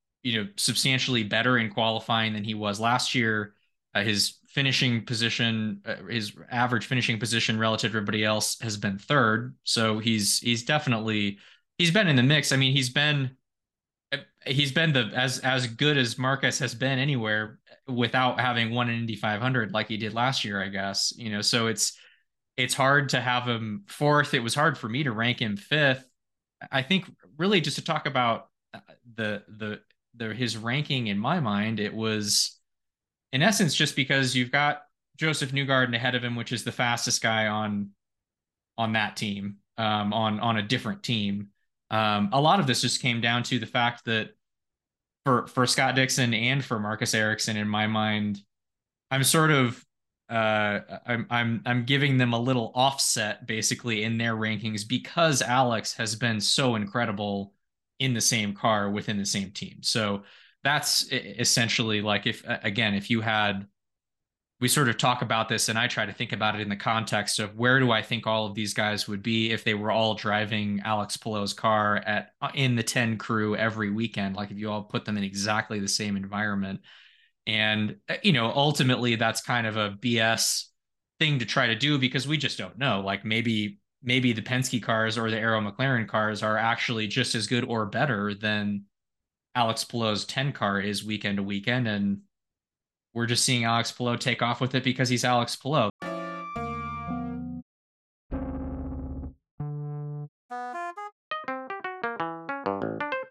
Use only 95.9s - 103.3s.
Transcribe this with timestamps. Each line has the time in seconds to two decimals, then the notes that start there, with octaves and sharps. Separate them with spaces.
96.02 F3 C#4 E4 D6
96.56 E2 D3 A3 A#3
97.07 F3 B3
98.32 E1 C#2 C4 C#4
99.60 D3
100.51 B3
100.74 F4
100.97 G#4
101.31 D#5
101.48 C4
101.70 G4
101.84 F#4
102.04 A#3
102.20 E3
102.49 C#4
102.66 G2
102.82 A1
103.00 D4
103.12 C5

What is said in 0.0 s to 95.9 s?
you know substantially better in qualifying than he was last year. Uh, his finishing position, uh, his average finishing position relative to everybody else has been third. So he's he's definitely he's been in the mix. I mean, he's been he's been the as as good as Marcus has been anywhere without having won an Indy 500 like he did last year, I guess. You know, so it's it's hard to have him fourth. It was hard for me to rank him fifth. I think really just to talk about uh, the the the his ranking in my mind, it was in essence just because you've got Josef Newgarden ahead of him, which is the fastest guy on on that team, um, on on a different team. Um, a lot of this just came down to the fact that for for Scott Dixon and for Marcus Ericsson, in my mind, I'm sort of uh, I'm I'm I'm giving them a little offset basically in their rankings because Alex has been so incredible in the same car within the same team. So that's essentially like if again if you had we sort of talk about this and I try to think about it in the context of where do I think all of these guys would be if they were all driving Alex Palou's car at uh, in the 10 crew every weekend? Like if you all put them in exactly the same environment. And uh, you know ultimately that's kind of a BS thing to try to do because we just don't know. Like maybe maybe the Penske cars or the Arrow McLaren cars are actually just as good or better than Alex Palou's 10 car is weekend to weekend. And we're just seeing Alex Palou take off with it because he's Alex Palou.